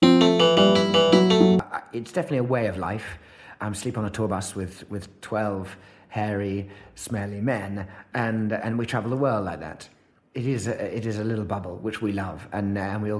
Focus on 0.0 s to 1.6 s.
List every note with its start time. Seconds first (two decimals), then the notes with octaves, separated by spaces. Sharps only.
0.02 F3 C4
0.21 A3
0.40 E3
0.57 E3 G3
0.76 E4
0.94 E3
1.13 F#3 E4
1.30 A3
1.40 F#3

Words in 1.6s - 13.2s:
I, it's definitely a way of life. I'm sleep on a tour bus with, with 12 hairy, smelly men, and, and we travel the world like that. It is, a, it is a little bubble, which we love, and, and we all